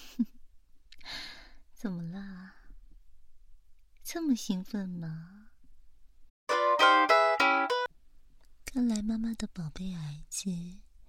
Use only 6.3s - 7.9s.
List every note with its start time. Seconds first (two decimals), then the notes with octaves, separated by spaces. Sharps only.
6.49 F4 G#4 B4 D5
6.79 D#4 G4 C5 F5
7.09 G#4 B4 E5
7.40 C#4 E4 G4
7.70 B4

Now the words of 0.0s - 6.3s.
怎么啦？这么兴奋吗？